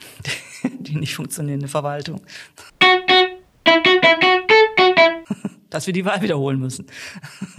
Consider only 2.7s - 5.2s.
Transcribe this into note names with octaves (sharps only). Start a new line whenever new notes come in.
F#4
F#4
E4
F#4
E4
F#4
A4
F#4
E4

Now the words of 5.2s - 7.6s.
Dass wir die Wahl wiederholen müssen.